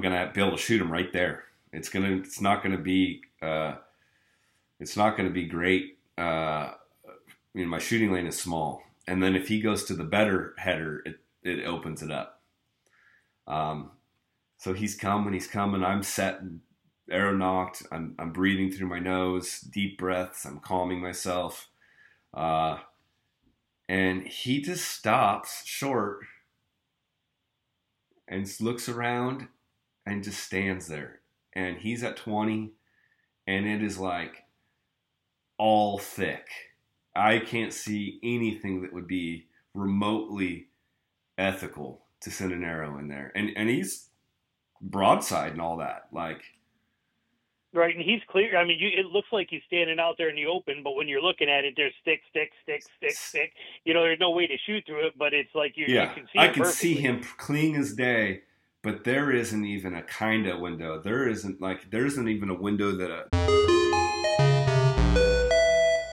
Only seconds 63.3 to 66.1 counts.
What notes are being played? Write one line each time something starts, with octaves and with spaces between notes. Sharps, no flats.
F2
G#4
F4
G#5
D#5
C#3
C3
A#1
B4
E5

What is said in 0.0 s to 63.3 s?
going to be able to shoot him right there. It's going to, it's not going to be, uh, it's not going to be great. Uh, I mean, my shooting lane is small and then if he goes to the better header, it, it opens it up. Um, so he's coming, he's coming. I'm set, arrow nocked. I'm, I'm breathing through my nose, deep breaths. I'm calming myself. Uh, and he just stops short and looks around and just stands there. And he's at 20, and it is like all thick I can't see anything that would be remotely ethical to send an arrow in there. And and he's broadside and all that. Like Right, and he's clear. I mean, you, it looks like he's standing out there in the open, but when you're looking at it, there's stick, stick, stick, stick, stick. You know, there's no way to shoot through it, but it's like you, yeah, you can see. I can perfectly. see him clean as day, but there isn't even a kind of window. There isn't like there isn't even a window that a